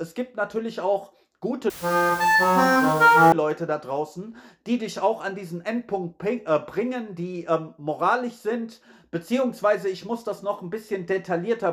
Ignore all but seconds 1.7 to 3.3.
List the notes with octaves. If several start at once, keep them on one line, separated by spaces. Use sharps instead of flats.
F3
A5
F#3
C4
D#3
A#4
E3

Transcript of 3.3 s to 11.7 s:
Leute da draußen, die dich auch an diesen Endpunkt äh, bringen, die ähm, moralisch sind, beziehungsweise ich muss das noch ein bisschen detaillierter